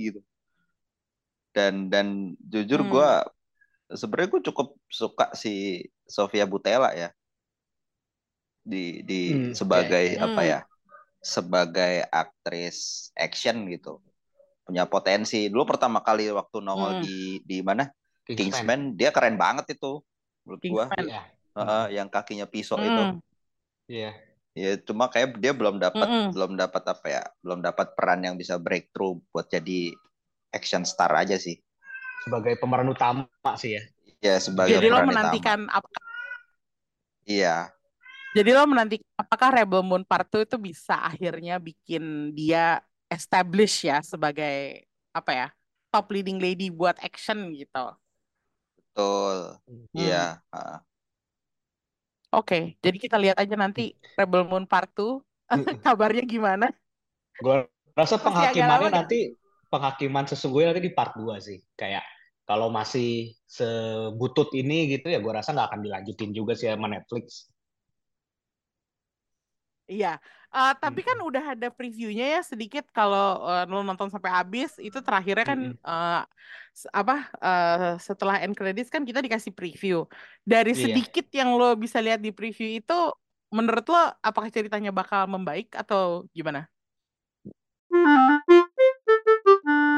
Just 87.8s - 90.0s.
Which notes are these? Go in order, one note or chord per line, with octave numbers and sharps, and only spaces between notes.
F4
D4
C4
D4
F4
C5
A4
A4
G4
D4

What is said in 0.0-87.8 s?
gitu. dan dan jujur Hmm. gue sebenarnya gue cukup suka si Sofia Boutella ya di di Hmm, sebagai apa Hmm. ya sebagai aktris action gitu punya potensi dulu pertama kali waktu nongol Hmm. di di mana Kingsman. Kingsman dia keren banget itu menurut gua Kingsman. Iya. Heeh, yang kakinya pisau itu Hmm. Iya. ya cuma kayak dia belum dapat Mm-mm. belum dapat apa ya belum dapat peran yang bisa breakthrough buat jadi action star aja sih Sebagai pemeran utama sih ya. ya sebagai Jadi lo peran utama menantikan apa? iya Jadi lo menantikan apakah Rebel Moon Part 2 itu bisa akhirnya bikin dia establish ya sebagai apa ya top leading lady buat action gitu. betul Hmm. iya heeh. Oke, jadi kita lihat aja nanti Rebel Moon Part 2 Mm-mm. kabarnya gimana. Gue rasa penghakimannya lama nanti penghakiman sesungguhnya nanti di part 2 sih. Kayak kalau masih sebutut ini gitu ya gue rasa nggak akan dilanjutin juga sih sama Netflix. Iya, Eh, tapi kan udah ada previewnya ya sedikit kalau eh, lo nonton sampai habis itu terakhirnya kan s- apa eh, setelah end credits kan kita dikasih preview. Dari Iya. sedikit yang lo bisa lihat di preview itu, menurut lo apakah ceritanya bakal membaik atau gimana?